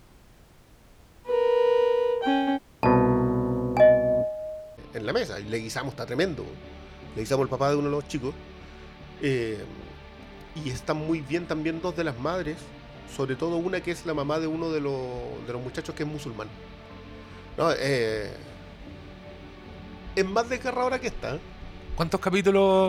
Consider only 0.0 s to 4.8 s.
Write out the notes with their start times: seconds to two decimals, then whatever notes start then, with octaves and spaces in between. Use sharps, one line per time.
1.26 A#4 B4
2.23 C#4 G5
2.83 C2 B2 A5
3.77 D#5 G#5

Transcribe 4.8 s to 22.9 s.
en la mesa. Y Leguizamo está tremendo. Leguizamo el papá de uno de los chicos. Eh, y están muy bien también dos de las madres. Sobre todo una que es la mamá de uno de los, de los muchachos que es musulmán. No, eh, es más desgarradora que esta. ¿eh? ¿Cuántos capítulos?